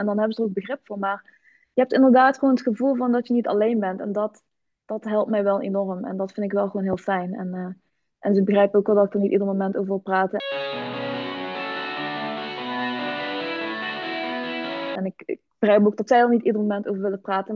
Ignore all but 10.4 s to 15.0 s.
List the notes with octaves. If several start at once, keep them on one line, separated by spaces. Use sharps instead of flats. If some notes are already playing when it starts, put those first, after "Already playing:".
Already playing: C#5
G#4
B2
C#4
F#4
C#4
A4
F#4
D4
A3
F#4
B3
F#4
D4
B4
E4
A3
F#4
E4
B3
E4
C#4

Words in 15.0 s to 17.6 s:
En ik, ik begrijp ook dat zij er niet ieder moment over willen praten.